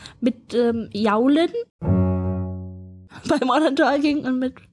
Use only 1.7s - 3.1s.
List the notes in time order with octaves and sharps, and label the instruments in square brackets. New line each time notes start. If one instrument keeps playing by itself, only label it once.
[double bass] F#2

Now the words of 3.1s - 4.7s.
bei Modern Talking und mit,